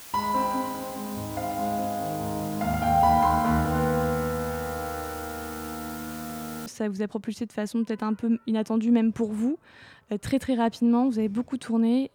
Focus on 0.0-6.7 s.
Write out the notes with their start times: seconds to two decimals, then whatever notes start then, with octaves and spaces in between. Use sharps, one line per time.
0.14 G#3 B5
0.34 C4
0.54 C4
0.75 C4
0.96 G#3
1.16 G#2
1.37 C4 F5
1.58 G#3
1.78 C4
1.99 D#3
2.19 G#2
2.40 G#3
2.61 D#2 F5
2.74 F5
2.81 D#2 G5
3.02 D#2 B5
3.23 D#2 C6
3.44 D#2
3.64 B3